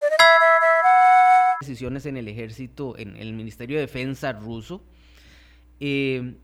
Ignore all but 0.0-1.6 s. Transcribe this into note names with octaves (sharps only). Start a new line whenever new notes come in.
D5
D#5
E5 B5 E6 G#6 C7
E5
E5
F#5